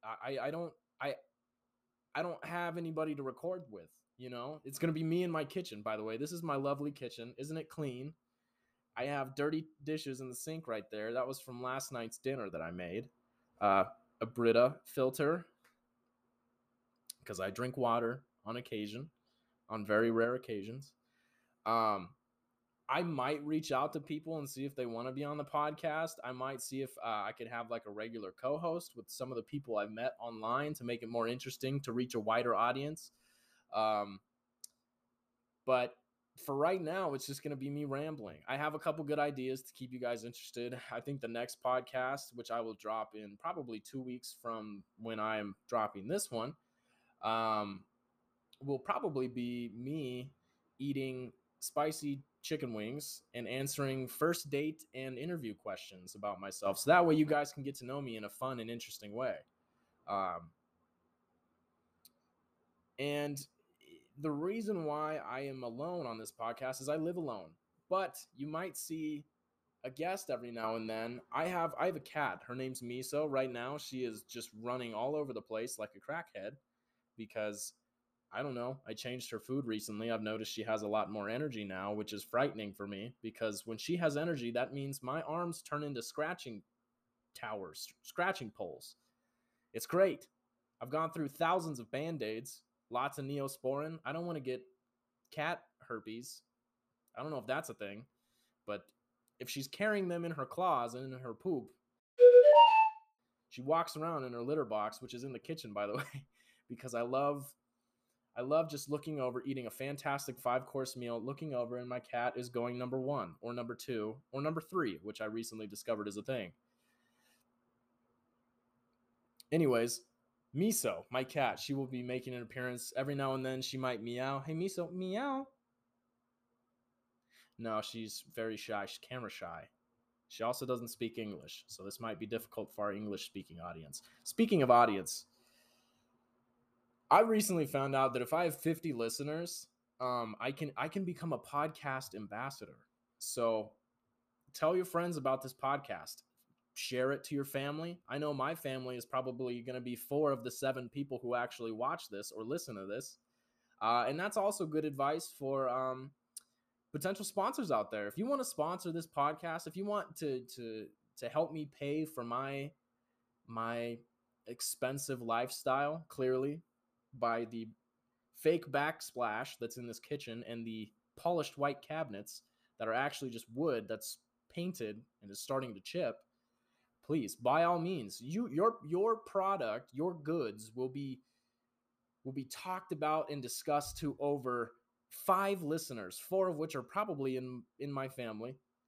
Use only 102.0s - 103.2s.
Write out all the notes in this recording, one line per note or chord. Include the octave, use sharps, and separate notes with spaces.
B4
B4
D5
A#5
A5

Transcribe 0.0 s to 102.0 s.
I, I don't I I don't have anybody to record with. You know, it's gonna be me in my kitchen. By the way, this is my lovely kitchen. Isn't it clean? I have dirty dishes in the sink right there. That was from last night's dinner that I made. Uh, a Brita filter. because I drink water on occasion, on very rare occasions. Um, I might reach out to people and see if they want to be on the podcast. I might see if uh, I could have like a regular co host with some of the people I've met online to make it more interesting to reach a wider audience. Um, but for right now, it's just going to be me rambling. I have a couple good ideas to keep you guys interested. I think the next podcast, which I will drop in probably two weeks from when I'm dropping this one, um, will probably be me eating spicy chicken wings and answering first date and interview questions about myself. So that way you guys can get to know me in a fun and interesting way. Um, and the reason why I am alone on this podcast is I live alone. But you might see a guest every now and then. I have I have a cat. Her name's Miso. Right now, she is just running all over the place like a crackhead because I don't know. I changed her food recently. I've noticed she has a lot more energy now, which is frightening for me because when she has energy, that means my arms turn into scratching towers, scratching poles. It's great. I've gone through thousands of band aids, lots of neosporin. I don't want to get cat herpes. I don't know if that's a thing, but if she's carrying them in her claws and in her poop,